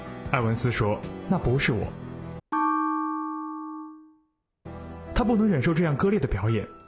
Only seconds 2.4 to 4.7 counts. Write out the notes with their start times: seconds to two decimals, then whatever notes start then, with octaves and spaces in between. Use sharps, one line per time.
2.52 D#4 A5 C#6 D6 G6